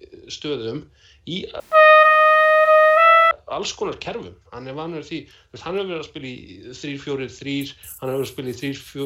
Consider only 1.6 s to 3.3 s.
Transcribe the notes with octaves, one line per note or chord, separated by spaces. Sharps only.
D#5
D#5
D#5
E5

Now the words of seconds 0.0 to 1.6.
stöðum í